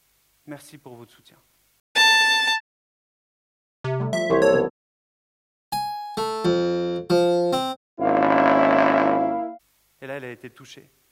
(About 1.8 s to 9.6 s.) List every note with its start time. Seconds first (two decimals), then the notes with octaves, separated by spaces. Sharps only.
1.95 A5
3.84 C3
4.00 G3 A3
4.13 F3 G3 E5
4.30 C2 E3 C5 C#5
4.42 A#3 A4 C#5
4.54 C#3 F3 B3
5.72 G#5
6.17 A3
6.45 F2
7.10 F3
7.53 C4
8.00 G#1 A#3 C#4 E4 F5